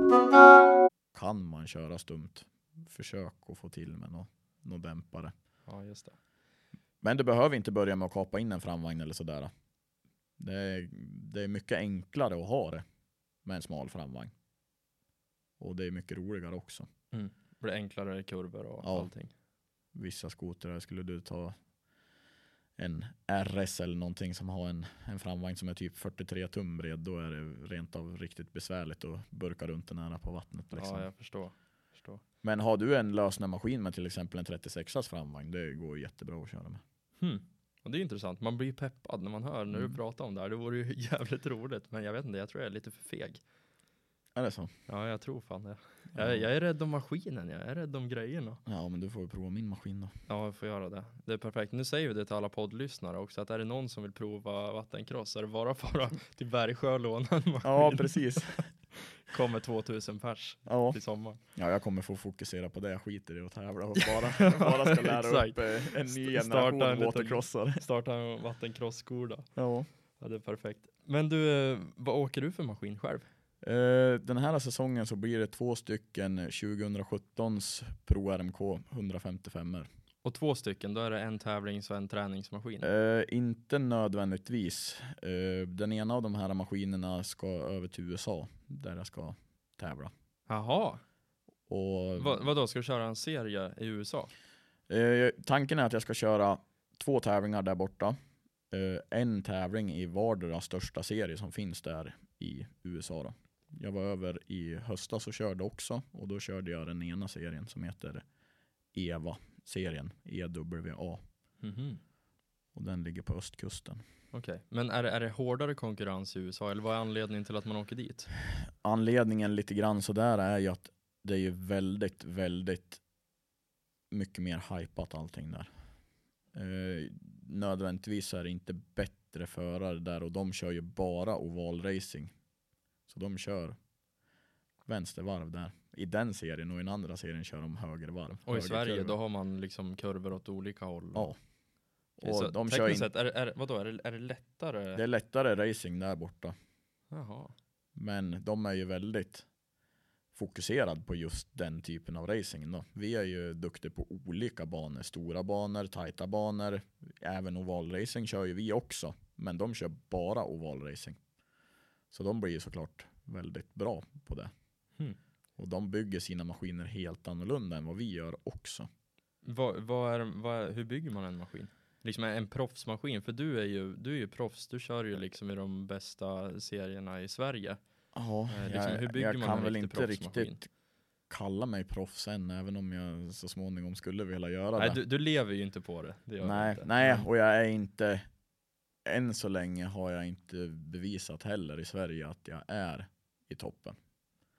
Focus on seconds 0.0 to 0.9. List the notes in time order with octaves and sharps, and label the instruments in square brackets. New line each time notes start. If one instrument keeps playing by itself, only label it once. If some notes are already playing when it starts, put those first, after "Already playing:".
Already playing: [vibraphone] C#4 F#4 D#5
[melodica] B3
[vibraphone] B3 F#4 C#5 F#5 [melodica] C#4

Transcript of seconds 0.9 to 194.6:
kan man köra stumt. Försök att få till med något nå dämpare. Ja, just det. Men du behöver inte börja med att kapa in en framvagn eller sådär. Det är, det är mycket enklare att ha det med en smal framvagn. Och det är mycket roligare också. Blir enklare kurvor och Ja. allting. Vissa skotrar skulle du ta en RS eller någonting som har en, en framvagn som är typ 43 tum bred, då är det rent av riktigt besvärligt att burka runt den nära på vattnet. Liksom. Ja, jag förstår. förstår. Men har du en lösnämmaskin med till exempel en 36as framvagn, det går jättebra att köra med. Hmm. Och det är intressant. Man blir peppad när man hör när Mm. du pratar om det här. Det vore ju jävligt roligt. Men jag vet inte, jag tror jag är lite för feg. Är det så? Ja, jag tror fan det. Ja. Jag, jag är rädd om maskinen, jag är rädd om grejerna. Ja, men du får ju prova min maskin då. Ja, jag får göra det. Det är perfekt. Nu säger vi det till alla poddlyssnare också, att är det någon som vill prova vattencross, är det bara fara till Bergsjö och låna en maskin. Ja, precis. Kommer 2000 pers Ja. till sommar. ja, jag kommer få fokusera på det. Jag skiter i att tävla och bara, bara ska lära upp eh, en ny St- starta en generation watercrossare. Starta en vattencross-skola. Ja. Ja, det är perfekt. Men du, eh, vad åker du för maskin själv? Eh, Den här säsongen så blir det två stycken 2017s Pro RMK 155 er Och två stycken, då är det en tävlings och en träningsmaskin. Eh, inte nödvändigtvis. Eh, den ena av de här maskinerna ska över till USA där jag ska tävla. Jaha, Och, vad, vadå, ska du köra en serie i USA? eh, tanken är att jag ska köra två tävlingar där borta. Eh, en tävling i vardera största serie som finns där i USA. Då. Jag var över i höstas och körde också och då körde jag den ena serien som heter EVA-serien, EWA. Mhm. Och den ligger på östkusten. Okej, men är det, är det hårdare konkurrens i USA eller vad är anledningen till att man åker dit? Anledningen lite grann sådär är ju att det är ju väldigt, väldigt mycket mer hypat allting där. Eh, nödvändigtvis är det inte bättre förare där och de kör ju bara ovalracing. Så de kör vänstervarv där. I den serien och i den andra serien kör de högervarv. Och i Sverige högerkurva. då har man liksom kurvor åt olika håll. Ja. Och så de kör in, sett, är, är, vadå, är, det, är det lättare? det är lättare racing där borta. Jaha. Men de är ju väldigt fokuserad på just den typen av racing. Då. Vi är ju duktiga på olika banor, stora banor, tajta banor. Även ovalracing kör ju vi också, men de kör bara ovalracing. Så de blir ju såklart väldigt bra på det. Hmm. Och de bygger sina maskiner helt annorlunda än vad vi gör också. Vad, vad är, vad är, hur bygger man en maskin? Liksom en, proffsmaskin, för du är, ju, du är ju proffs, du kör ju liksom i de bästa serierna i Sverige. Ja, Eh, liksom, jag, hur bygger jag man kan en väl inte riktigt kalla mig proffs än, även om jag så småningom skulle vilja göra Nej, det. du, du lever ju inte på det. det Nej, nej, och jag är inte, än så länge har jag inte bevisat heller i Sverige att jag är i toppen.